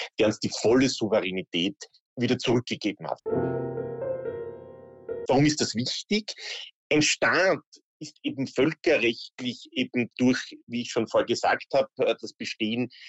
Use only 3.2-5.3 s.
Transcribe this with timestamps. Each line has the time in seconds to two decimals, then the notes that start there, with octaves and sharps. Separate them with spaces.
3.26 A4
3.30 C3 F3 A#3 A#4
3.54 A#4
3.77 A#4
4.01 C5
4.25 A#4
5.09 A#4